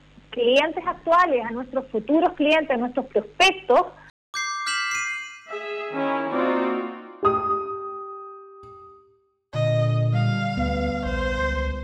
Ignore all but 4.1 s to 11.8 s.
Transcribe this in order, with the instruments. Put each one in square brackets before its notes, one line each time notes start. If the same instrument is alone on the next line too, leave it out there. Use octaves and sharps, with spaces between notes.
[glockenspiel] D6 G6 C7
F6 G6 B6 C7 E7 F#7
C7 D#7
[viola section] G#4 E5
D#3 C#4 E4 G#5
A#3 C4 D#4 F4 F#4 D5
[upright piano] G4 D#6
[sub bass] A#2 [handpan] D3 [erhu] D#5
[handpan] G3 [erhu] F5
[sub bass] D2 [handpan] B3
[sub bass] A#1 [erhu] C5
[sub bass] C#2